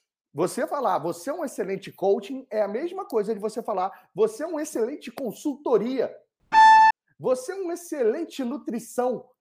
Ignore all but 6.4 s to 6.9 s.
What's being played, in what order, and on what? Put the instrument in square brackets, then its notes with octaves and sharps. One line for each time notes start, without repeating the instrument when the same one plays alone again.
[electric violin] A5